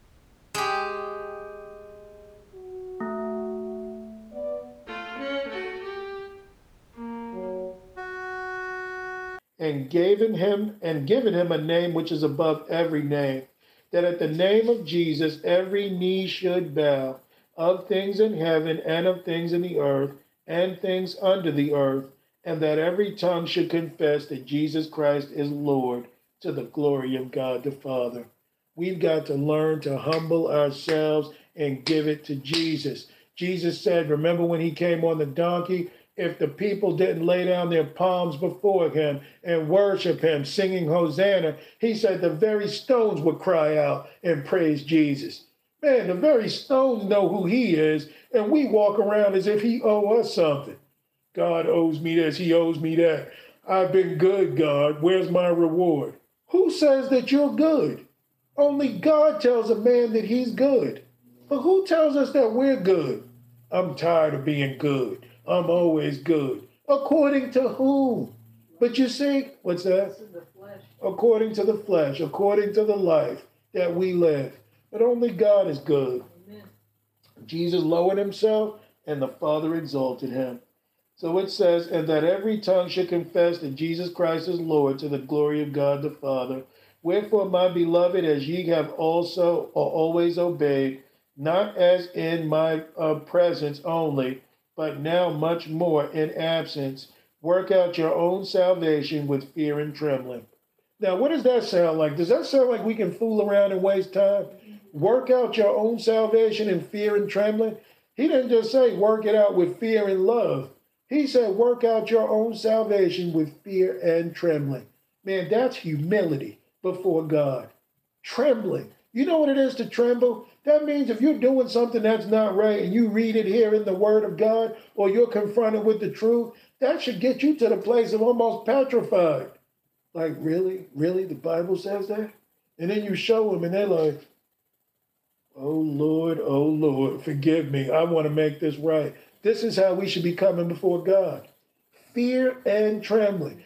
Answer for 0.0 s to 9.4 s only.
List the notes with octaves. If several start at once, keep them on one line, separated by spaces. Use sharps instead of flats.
G#3 G4
F#4
A3
B3 D5
A3 F4
C#4
A3 F#4
G4
A#3
F#3
F#4